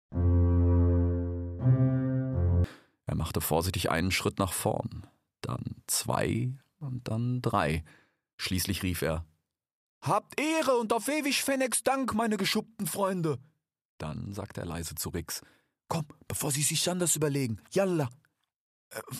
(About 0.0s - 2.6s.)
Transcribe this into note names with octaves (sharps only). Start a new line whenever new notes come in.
F2
C3
F2